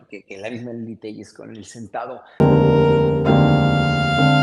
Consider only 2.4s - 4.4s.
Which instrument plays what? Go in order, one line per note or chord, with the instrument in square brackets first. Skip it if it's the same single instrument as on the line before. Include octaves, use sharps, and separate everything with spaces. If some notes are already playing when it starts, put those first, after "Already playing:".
Already playing: [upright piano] F1 D#2 D3 G#3 C4 [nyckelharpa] A#4
[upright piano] F1 D#2 D3 G#3 C4 [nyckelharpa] F5
[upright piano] D3 G#3 C4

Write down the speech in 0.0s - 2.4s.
que, que la misma Lili con el sentado